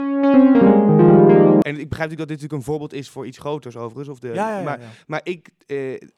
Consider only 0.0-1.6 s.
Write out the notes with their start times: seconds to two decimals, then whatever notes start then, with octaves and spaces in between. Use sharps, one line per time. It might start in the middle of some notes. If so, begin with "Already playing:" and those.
Already playing: C#4
0.23 C#4
0.34 C4
0.45 C4
0.55 A#3
0.61 G3
0.66 G#3
0.89 D#3
0.99 F3
1.08 G3
1.29 A#3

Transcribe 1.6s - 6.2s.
En ik begrijp natuurlijk dat dit natuurlijk een voorbeeld is voor iets groters overigens. Of de, Ja, ja, ja, maar, maar ik, eh,